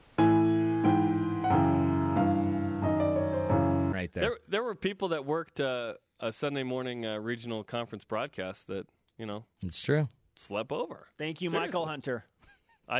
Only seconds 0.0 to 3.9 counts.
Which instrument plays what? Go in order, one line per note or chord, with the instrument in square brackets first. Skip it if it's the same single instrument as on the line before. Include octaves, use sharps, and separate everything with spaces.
[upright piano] A2 E3 G#5
G#2 E3 G5
F#5
F#2 C#3 E3 G5
G2 E3 F5
F#2 D#3 D#5
D5
C#5
C5
F#2 C#3 E3 C#5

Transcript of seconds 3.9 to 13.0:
right there. There, there were people that worked uh, a Sunday morning uh, regional conference broadcast that you know It's true. slept over. Thank you, Seriously. Michael Hunter. I